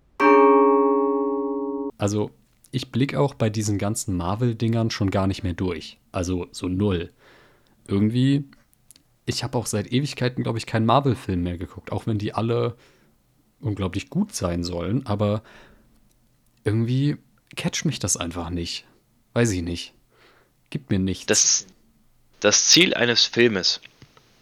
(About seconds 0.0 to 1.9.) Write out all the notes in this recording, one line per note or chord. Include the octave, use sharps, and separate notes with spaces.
C#4 D4 G#4 A#5 C#6